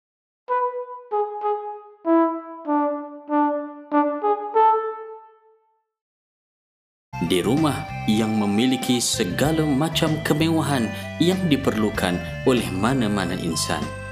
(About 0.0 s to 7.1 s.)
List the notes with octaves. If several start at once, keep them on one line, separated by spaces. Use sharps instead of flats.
B4
G#4
G#4
E4
D4
D4
D4
G#4
A4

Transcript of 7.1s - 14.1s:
di rumah yang memiliki segala macam kemewahan yang diperlukan oleh mana-mana insan.